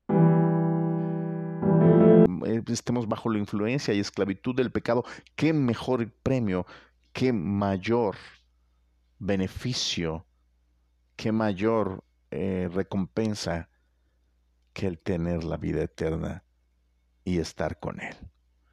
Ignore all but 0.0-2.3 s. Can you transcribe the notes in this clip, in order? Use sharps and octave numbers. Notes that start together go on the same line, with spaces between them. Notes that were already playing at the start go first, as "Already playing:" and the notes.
E3 G3
E3 G3
F3 A3
F3 A3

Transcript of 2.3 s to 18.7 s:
eh, estemos bajo la influencia y esclavitud del pecado. ¿Qué mejor premio qué mayor beneficio, qué mayor eh, recompensa que el tener la vida eterna y estar con Él.